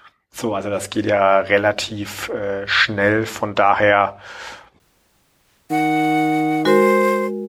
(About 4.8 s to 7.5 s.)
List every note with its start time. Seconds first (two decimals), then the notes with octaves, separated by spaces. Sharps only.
5.70 D#3 F#5
6.65 G#3 F#4 A#4 C5